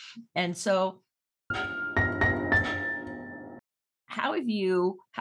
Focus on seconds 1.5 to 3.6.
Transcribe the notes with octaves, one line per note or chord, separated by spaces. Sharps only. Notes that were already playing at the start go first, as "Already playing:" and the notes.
Already playing: F6
A#6
A#6
A6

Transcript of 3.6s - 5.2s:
how have you